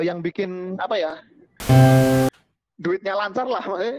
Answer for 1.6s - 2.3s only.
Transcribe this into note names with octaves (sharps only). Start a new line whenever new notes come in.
C3